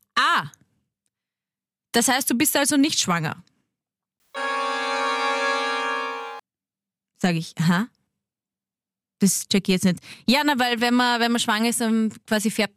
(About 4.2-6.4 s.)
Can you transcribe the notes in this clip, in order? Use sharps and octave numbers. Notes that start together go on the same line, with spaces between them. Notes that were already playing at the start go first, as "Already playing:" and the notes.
C4 C#4 A#4 C#5 D5 G#5